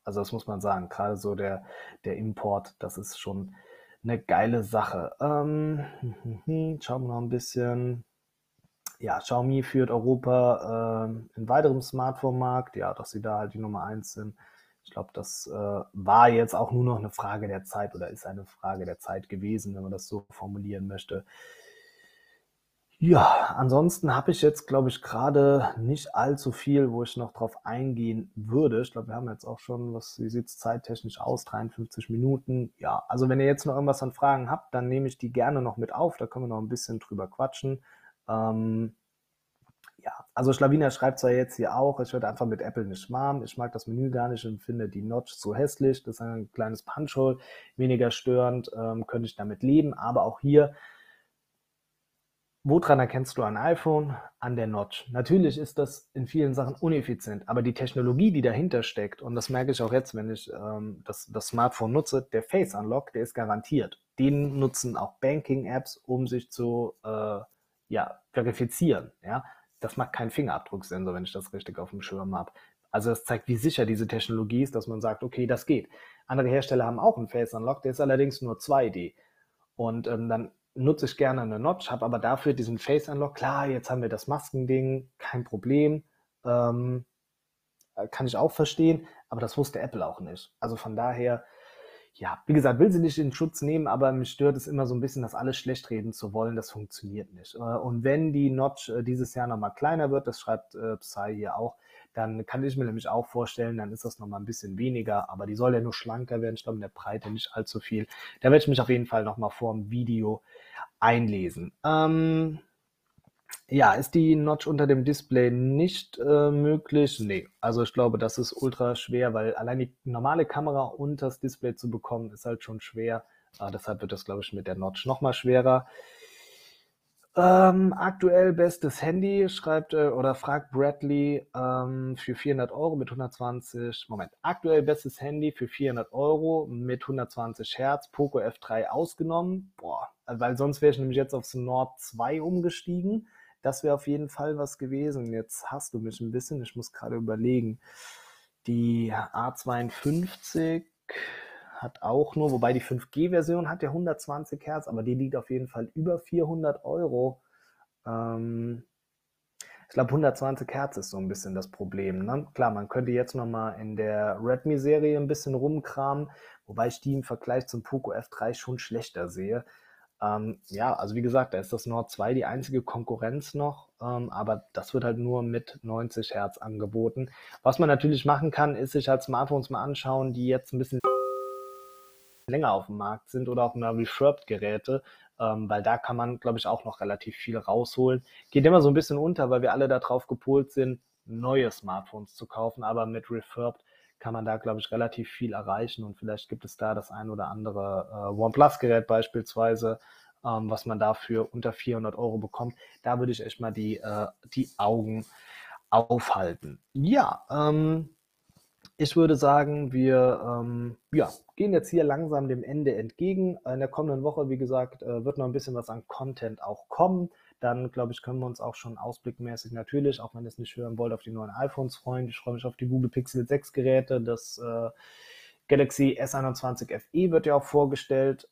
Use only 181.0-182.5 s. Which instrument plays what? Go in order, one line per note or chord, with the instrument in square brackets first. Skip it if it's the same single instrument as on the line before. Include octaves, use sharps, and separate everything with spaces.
[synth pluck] G4 C5 [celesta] D#6